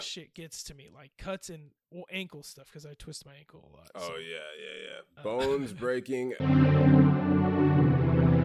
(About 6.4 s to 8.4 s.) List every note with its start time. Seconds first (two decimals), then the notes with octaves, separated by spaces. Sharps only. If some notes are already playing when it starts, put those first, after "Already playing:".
Already playing: F#2 D3 C4
6.65 C4
6.99 F#2 D3 D4
7.33 F#4
7.68 E2 C3 E3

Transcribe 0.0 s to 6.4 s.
shit gets to me, like cuts and well, ankle stuff, because I twist my ankle a lot. Oh so. yeah, yeah, yeah. Uh, Bones breaking.